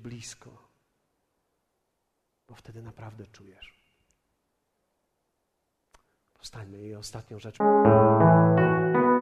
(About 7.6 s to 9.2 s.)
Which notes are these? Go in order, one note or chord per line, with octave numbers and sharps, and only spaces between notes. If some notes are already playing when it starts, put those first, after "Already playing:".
Already playing: G#3 C#4
A2
E3
F#4
B3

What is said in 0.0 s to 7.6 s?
blisko, bo wtedy naprawdę czujesz. Powstańmy i ostatnią rzecz